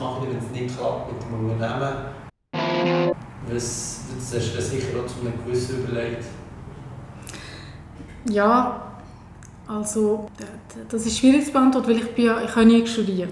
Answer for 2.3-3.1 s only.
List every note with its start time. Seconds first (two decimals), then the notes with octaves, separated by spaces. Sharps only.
2.54 D#2 F3 C4 E4
2.84 E2